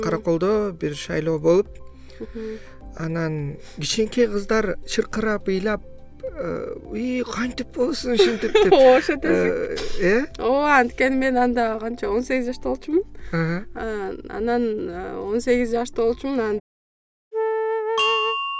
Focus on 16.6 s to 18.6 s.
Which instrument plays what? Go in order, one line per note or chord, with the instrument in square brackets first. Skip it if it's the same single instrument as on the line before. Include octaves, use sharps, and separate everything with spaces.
[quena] A4
[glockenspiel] C#6 F7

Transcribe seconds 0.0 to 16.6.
караколдо бир шайлоо болуп анан кичинекей кыздар чыркырап ыйлап ии кантип болосуң ушинтип деп. Ооба ошентесиң. Э ооба анткени мен анда канча он сегиз жашта болчумун. Анан он сегиз жашта болчумун. Анан